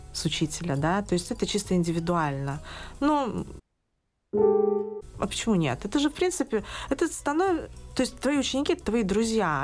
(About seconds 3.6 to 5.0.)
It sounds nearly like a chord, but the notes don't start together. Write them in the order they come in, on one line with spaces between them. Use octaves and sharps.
G#3 A4 G4